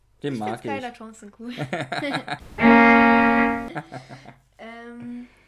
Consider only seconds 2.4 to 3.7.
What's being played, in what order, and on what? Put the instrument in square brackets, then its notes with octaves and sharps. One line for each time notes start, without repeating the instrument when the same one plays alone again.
[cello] A#3 C#4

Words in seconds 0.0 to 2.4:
Den ich mag ich. Skylar Thompson cool.